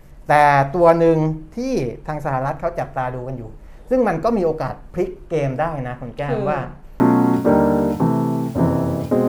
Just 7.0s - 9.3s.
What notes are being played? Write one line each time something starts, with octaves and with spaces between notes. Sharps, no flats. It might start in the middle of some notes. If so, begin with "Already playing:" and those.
Already playing: B2 F#3 A3 C#4 F4
D#2 D3 G3 A#3 D#4
C3 E3 A3
F#1 F2 C3 E3
B2 G#3 C4